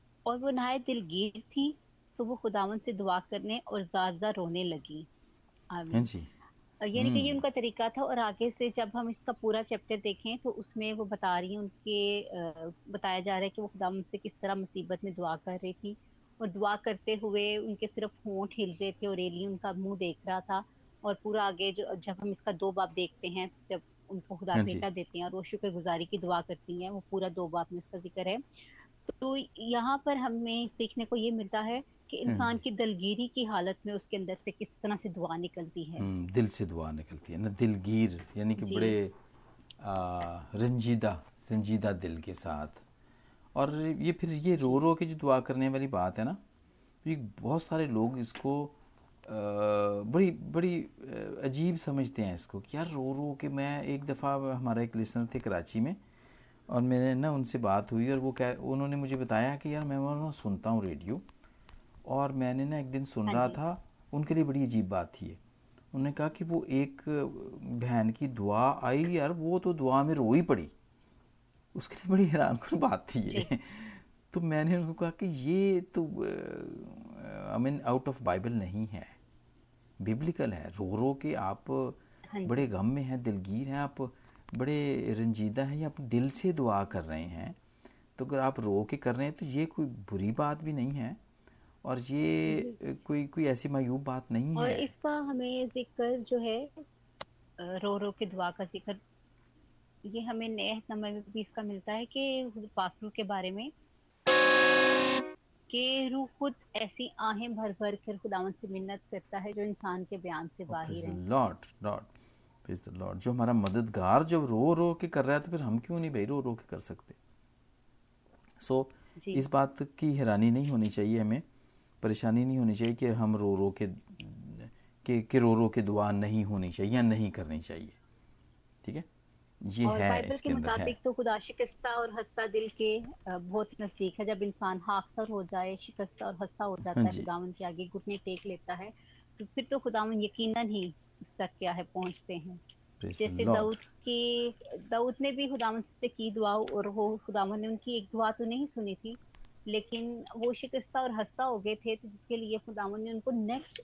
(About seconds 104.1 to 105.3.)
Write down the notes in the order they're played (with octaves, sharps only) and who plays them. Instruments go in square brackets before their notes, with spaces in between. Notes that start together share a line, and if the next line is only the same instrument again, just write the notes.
[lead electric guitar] C4 C#5 [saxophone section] D#4 F#4 [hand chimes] C5 [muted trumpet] G#5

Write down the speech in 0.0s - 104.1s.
और वो नहायत दिलगीर थी तो वो खुदावन से दुआ करने और ज़्यादा रोने लगी। हाँ यानी कि ये हम्म। उनका तरीका था और आगे से जब हम इसका पूरा चैप्टर देखें तो उसमें वो बता रही हैं उनके बताया जा रहा है कि वो खुदावन से किस तरह मुसीबत में दुआ कर रही थी। और दुआ करते हुए उनके सिर्फ़ होंठ हिल रहे थे और एली उनका मुँह देख रहा था। और पूरा आगे जो जब हम इसका दो बाप देखते हैं जब उनको खुदा हाँ बेटा देते हैं और वो शुक्रगुजारी की दुआ करती हैं वो पूरा दो बाप में उसका ज़िक्र है। तो यहाँ पर हमें सीखने को ये मिलता है कि हम्म। इंसान की दलगीरी की हालत में उसके अंदर से किस तरह से दुआ निकलती है। हम्म, दिल से दुआ निकलती है ना दिलगीर यानी कि बड़े रंजीदा संजीदा दिल के साथ। और ये फिर ये रो रो के जो दुआ करने वाली बात है ना ये बहुत सारे लोग इसको बड़ी बड़ी अजीब समझते हैं इसको कि यार रो रो के मैं एक दफ़ा हमारा एक लिसनर थे कराची में और मैंने ना उनसे बात हुई और वो कह उन्होंने मुझे बताया कि यार मैं वहाँ सुनता हूँ रेडियो और मैंने ना एक दिन सुन हाँ रहा था उनके लिए बड़ी अजीब बात थी उन्होंने कहा कि वो एक बहन की दुआ आई यार वो तो दुआ में रो ही पड़ी। उसके लिए बड़ी हैरान कन बात थी ये। तो मैंने उनको कहा कि ये तो I mean out of Bible नहीं है। बिब्लिकल है। रो रो के आप हाँ बड़े गम में हैं दिलगीर हैं आप बड़े रंजीदा हैं या आप दिल से दुआ कर रहे हैं। तो अगर आप रो के कर रहे हैं तो ये कोई बुरी बात भी नहीं है और ये कोई कोई ऐसी मायूब बात नहीं और है। और इसका हमें ज़िक्र जो है रो रो के दुआ का ज़िक्र ये हमें नए नंबर में भी इसका मिलता है कि पाखरू के बारे में